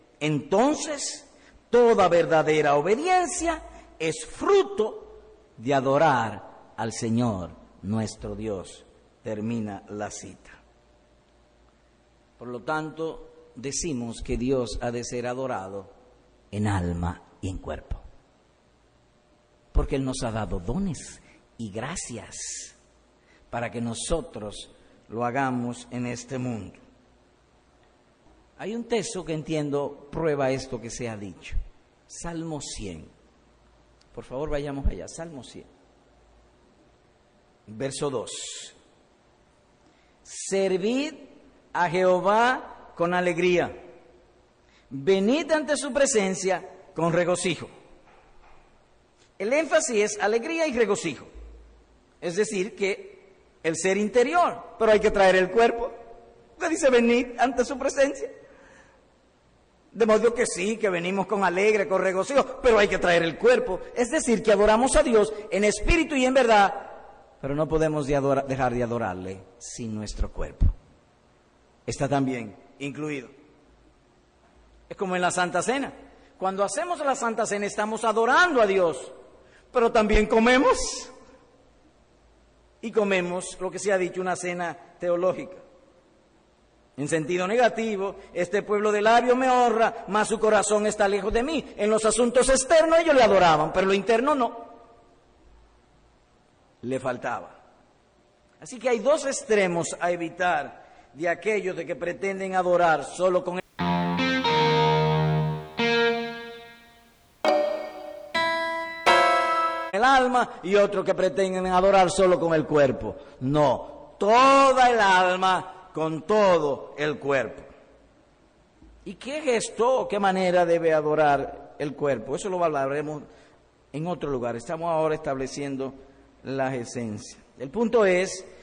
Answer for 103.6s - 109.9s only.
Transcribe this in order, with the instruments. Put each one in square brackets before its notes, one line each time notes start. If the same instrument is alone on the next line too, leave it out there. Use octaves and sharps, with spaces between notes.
[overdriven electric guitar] F2
C4
D#2 A#4
A#3
[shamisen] D#4 F#4 D5
[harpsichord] E4
[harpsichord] E4 C5 C#5 [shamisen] F4 F5 A#5 [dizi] E6